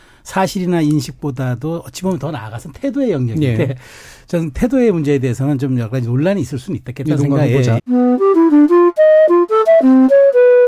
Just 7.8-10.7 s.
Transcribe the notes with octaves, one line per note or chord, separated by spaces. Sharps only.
B3
G4
E4
D4
F4
D#5
F4
A4
E5
C4
C#5
B4